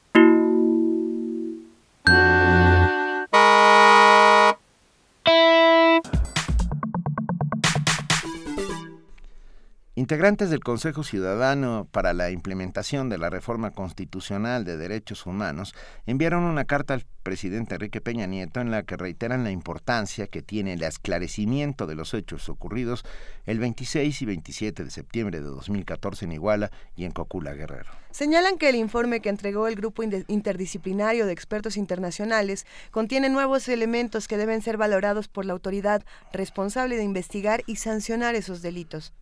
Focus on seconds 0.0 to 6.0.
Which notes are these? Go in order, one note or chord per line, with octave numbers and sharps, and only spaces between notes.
A#3 E4 F#4
F2 D4 F#4 G6
G#3 A#4 D#5 B5 C#6
E4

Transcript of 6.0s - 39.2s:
Integrantes del Consejo Ciudadano para la implementación de la reforma constitucional de derechos humanos enviaron una carta al presidente Enrique Peña Nieto en la que reiteran la importancia que tiene el esclarecimiento de los hechos ocurridos el 26 y 27 de septiembre de 2014 en Iguala y en Cocula Guerrero. Señalan que el informe que entregó el grupo interdisciplinario de expertos internacionales contiene nuevos elementos que deben ser valorados por la autoridad responsable de investigar y sancionar esos delitos.